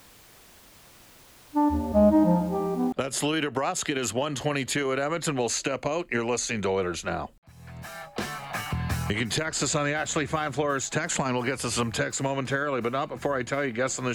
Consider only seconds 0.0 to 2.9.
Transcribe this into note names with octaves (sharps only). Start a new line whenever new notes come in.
D4
D#2
G#3
D#4
F3
G4
B3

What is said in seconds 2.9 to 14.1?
That's Louie DeBrusk. It is 122 at Edmonton. We'll step out. You're listening to Oilers Now. You can text us on the Ashley Fine Floors text line. We'll get to some texts momentarily, but not before I tell you, guests on the